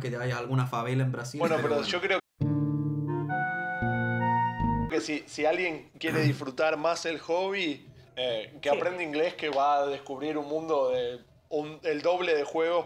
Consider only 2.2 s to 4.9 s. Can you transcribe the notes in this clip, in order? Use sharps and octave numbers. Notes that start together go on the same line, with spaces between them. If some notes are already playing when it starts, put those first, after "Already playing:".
A2 D3 D#3
D#4 F4
F3 F#5
A#2
A#5
G#1 A#3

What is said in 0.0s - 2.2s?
que te vayas a alguna favela en Brasil. Bueno, pero bueno. yo creo